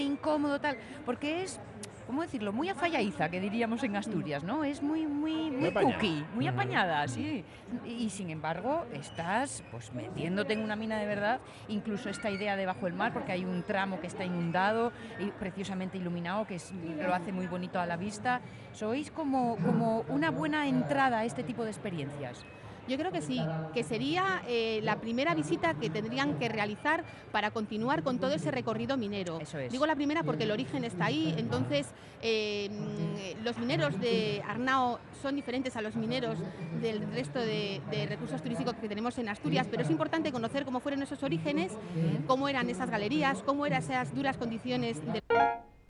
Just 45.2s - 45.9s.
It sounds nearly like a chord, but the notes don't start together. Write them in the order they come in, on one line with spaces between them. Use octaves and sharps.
A#4 F5 G#5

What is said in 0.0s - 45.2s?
incómodo, tal, porque es... ¿Cómo decirlo? Muy afallaiza, que diríamos en Asturias, ¿no? Es muy, muy, muy apañada. cookie, muy apañada, sí. Y sin embargo, estás pues metiéndote en una mina de verdad, incluso esta idea de bajo el mar, porque hay un tramo que está inundado y preciosamente iluminado, que es- lo hace muy bonito a la vista. Sois como, como una buena entrada a este tipo de experiencias. Yo creo que sí, que sería eh, la primera visita que tendrían que realizar para continuar con todo ese recorrido minero. Eso es. Digo la primera porque el origen está ahí, entonces eh, los mineros de Arnao son diferentes a los mineros del resto de, de recursos turísticos que tenemos en Asturias, pero es importante conocer cómo fueron esos orígenes, cómo eran esas galerías, cómo eran esas duras condiciones de